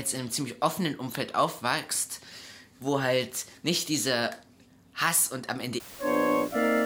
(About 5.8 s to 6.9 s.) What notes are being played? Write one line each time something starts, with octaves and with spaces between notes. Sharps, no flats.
A#1 B3 D4 C5 C#5
A#3 C4 D#4 D5 E5 F5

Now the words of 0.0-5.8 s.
jetzt in einem ziemlich offenen Umfeld aufwächst, wo halt nicht dieser Hass und am Ende